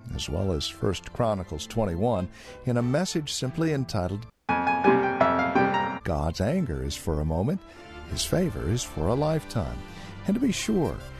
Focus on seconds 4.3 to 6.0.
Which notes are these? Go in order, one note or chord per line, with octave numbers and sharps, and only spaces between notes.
F2 G#5
G#5
C3 G3 G#5
G5
F2 E5
F5
C3 G3 G5
A#5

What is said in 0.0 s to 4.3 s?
as well as 1 Chronicles 21 in a message simply entitled